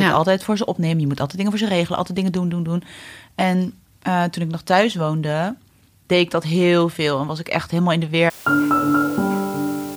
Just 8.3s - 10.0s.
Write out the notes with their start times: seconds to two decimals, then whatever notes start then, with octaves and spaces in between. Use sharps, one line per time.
8.46 D3 F6
8.71 E6
8.82 D3
8.94 F6
9.18 G3
9.54 D3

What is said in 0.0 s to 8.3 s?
het altijd voor ze opnemen. Je moet altijd dingen voor ze regelen. Altijd dingen doen, doen, doen. En eh, toen ik nog thuis woonde, deed ik dat heel veel. En was ik echt helemaal in de weer.